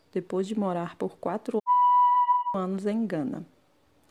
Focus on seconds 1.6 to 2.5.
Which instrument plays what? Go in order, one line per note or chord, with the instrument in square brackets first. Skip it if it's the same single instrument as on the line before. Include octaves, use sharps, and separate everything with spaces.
[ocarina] B5